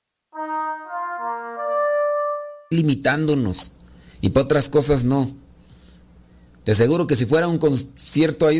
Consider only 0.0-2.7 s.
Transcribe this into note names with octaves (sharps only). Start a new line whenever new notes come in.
D#4
F4
A#3
D5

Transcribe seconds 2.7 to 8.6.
limitándonos. Y para otras cosas no. Te aseguro que si fuera un concierto ahí,